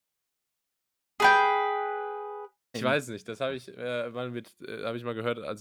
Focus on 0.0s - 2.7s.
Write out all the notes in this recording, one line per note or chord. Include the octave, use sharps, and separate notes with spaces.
G#4 B4 G5